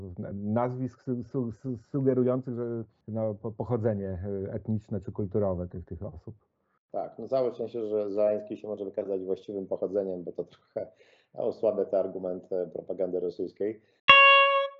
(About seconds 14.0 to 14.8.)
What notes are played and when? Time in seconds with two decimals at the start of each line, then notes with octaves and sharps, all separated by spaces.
14.09 C#5